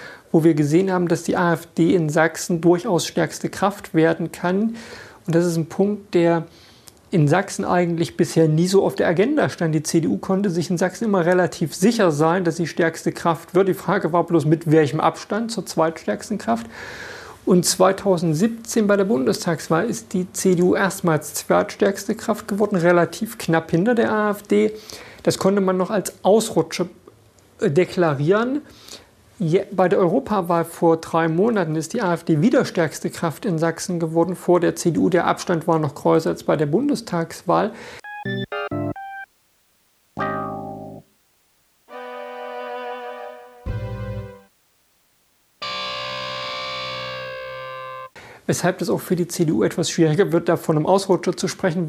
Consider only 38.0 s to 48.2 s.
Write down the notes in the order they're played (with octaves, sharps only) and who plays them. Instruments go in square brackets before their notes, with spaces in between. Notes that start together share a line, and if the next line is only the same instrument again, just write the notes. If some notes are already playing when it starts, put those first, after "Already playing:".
[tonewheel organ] G#5
B2 G3 A6
G#4 D5 F5 G5 D#6 F6
G#2 D3 D4 F4 E5
G5
[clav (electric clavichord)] G#1 C#4 G4 D#5
[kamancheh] B3 [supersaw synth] D5 D#5 G5
[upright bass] A#1 G#2 [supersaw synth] G3 B4 C5
[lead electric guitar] C5 D5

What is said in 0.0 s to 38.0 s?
wo wir gesehen haben, dass die AfD in Sachsen durchaus stärkste Kraft werden kann. Und das ist ein Punkt, der in Sachsen eigentlich bisher nie so auf der Agenda stand. Die CDU konnte sich in Sachsen immer relativ sicher sein, dass sie stärkste Kraft wird. Die Frage war bloß, mit welchem Abstand zur zweitstärksten Kraft. Und 2017 bei der Bundestagswahl ist die CDU erstmals zweitstärkste Kraft geworden, relativ knapp hinter der AfD. Das konnte man noch als Ausrutscher äh, deklarieren bei der Europawahl vor drei Monaten ist die AfD wieder stärkste Kraft in Sachsen geworden, vor der CDU. Der Abstand war noch größer als bei der Bundestagswahl,